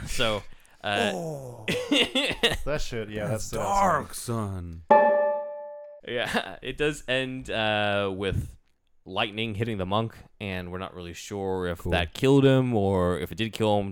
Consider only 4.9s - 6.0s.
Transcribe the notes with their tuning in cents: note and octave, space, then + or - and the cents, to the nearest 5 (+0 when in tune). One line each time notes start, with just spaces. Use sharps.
D5 +0 A5 -30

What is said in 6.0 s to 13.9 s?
yeah, it does end uh, with lightning hitting the monk, and we're not really sure if Cool. that killed him or if it did kill him.